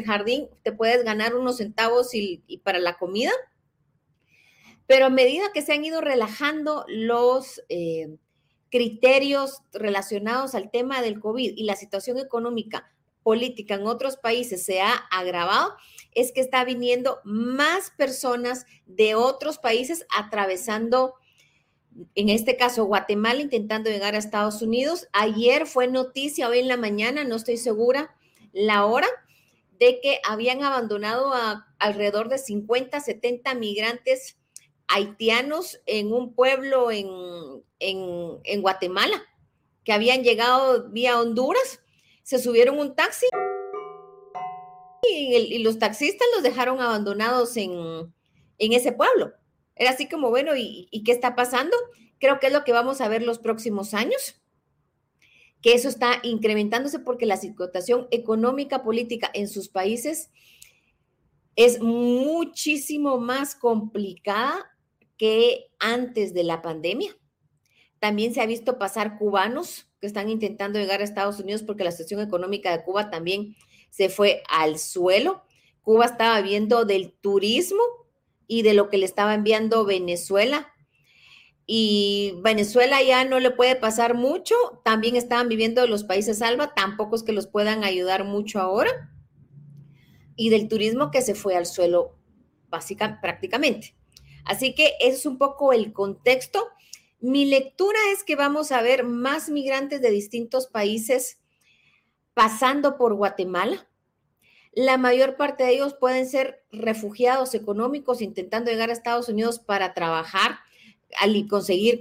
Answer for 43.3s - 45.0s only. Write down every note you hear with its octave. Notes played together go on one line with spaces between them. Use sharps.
G4 G#4 B4 E5 F#5
G#4 C6
C#5 F#5 A#5 C6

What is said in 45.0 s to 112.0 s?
y, los taxistas los dejaron abandonados en, ese pueblo. Era así como, bueno, ¿y, ¿y, qué está pasando? Creo que es lo que vamos a ver los próximos años, que eso está incrementándose porque la situación económica, política en sus países es muchísimo más complicada que antes de la pandemia. También se ha visto pasar cubanos que están intentando llegar a Estados Unidos porque la situación económica de Cuba también se fue al suelo. Cuba estaba viendo del turismo y de lo que le estaba enviando Venezuela. Y Venezuela ya no le puede pasar mucho. También estaban viviendo los países salva, tampoco es que los puedan ayudar mucho ahora. Y del turismo que se fue al suelo, básicamente, prácticamente. Así que ese es un poco el contexto. Mi lectura es que vamos a ver más migrantes de distintos países pasando por Guatemala. La mayor parte de ellos pueden ser refugiados económicos intentando llegar a Estados Unidos para trabajar y conseguir